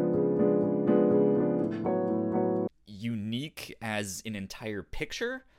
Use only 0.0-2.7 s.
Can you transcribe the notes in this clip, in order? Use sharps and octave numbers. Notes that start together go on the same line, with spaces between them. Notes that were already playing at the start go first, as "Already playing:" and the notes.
Already playing: C#3 F3 G#3 B3 D4
C#3
F3 G#3 B3 D4
C#3
F3 G#3 B3 D4
C#3
F3 G#3 B3 D4
A2
F#3 B3 F#4 C#5
A2
F#3 B3 F#4 C#5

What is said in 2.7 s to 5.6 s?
unique as an entire picture,